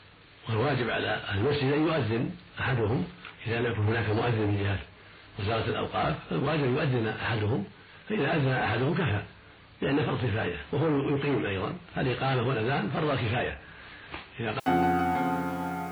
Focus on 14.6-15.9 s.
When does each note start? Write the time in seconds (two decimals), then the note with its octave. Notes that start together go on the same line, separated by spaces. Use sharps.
14.66 F2 C#3 F3 F#5
14.83 F#5
14.99 F#5
15.15 F2 C#3 F3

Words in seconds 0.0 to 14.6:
والواجب على المسجد أن يؤذن أحدهم. إذا لم يكن هناك مؤذن من جهة وزارة الأوقاف فالواجب أن يؤذن أحدهم. فإذا أذن أحدهم كفى لأن فرض كفاية. وهو يقيم أيضا. الإقامة والأذان فرض كفاية. إذا